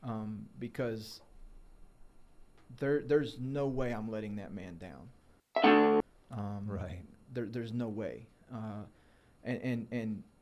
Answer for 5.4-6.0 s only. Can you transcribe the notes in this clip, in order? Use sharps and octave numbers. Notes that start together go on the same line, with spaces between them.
E5
D3 A3 D4 F#5